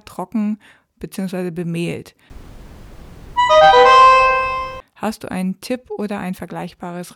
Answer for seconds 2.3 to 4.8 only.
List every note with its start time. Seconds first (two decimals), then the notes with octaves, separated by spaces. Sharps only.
3.38 B5
3.49 D#5
3.61 G5
3.73 B4
3.85 C5